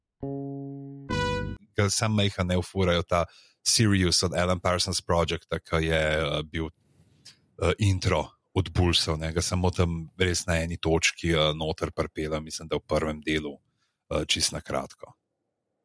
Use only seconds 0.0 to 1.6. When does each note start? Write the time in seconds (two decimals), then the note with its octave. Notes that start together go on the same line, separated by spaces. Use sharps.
0.23 C#3
1.10 G1 D#2 B4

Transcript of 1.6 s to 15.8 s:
ker sam meha ne ufurajo ta Sirius od Alan Parsons Project, ki je uh, bil uh, intro. Od Bulsov, ga samo tam res na eni točki uh, noter prpela, mislim, da v prvem delu, uh, čist na kratko.